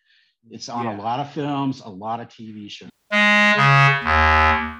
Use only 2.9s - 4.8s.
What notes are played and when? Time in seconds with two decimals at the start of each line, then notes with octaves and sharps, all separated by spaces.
3.12 G#3
3.56 C#3
4.04 D#2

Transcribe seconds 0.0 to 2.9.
It's on Yeah. a lot of films, a lot of TV shows.